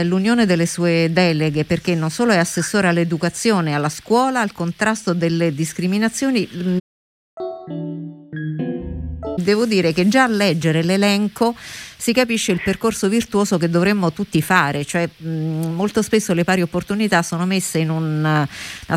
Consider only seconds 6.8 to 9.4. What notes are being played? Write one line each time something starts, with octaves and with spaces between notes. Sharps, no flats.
F#4 E5
E3 D4
D#3 G#6
F3 F#3 B3 C4 F4
A1 D#2
D4 A4 E5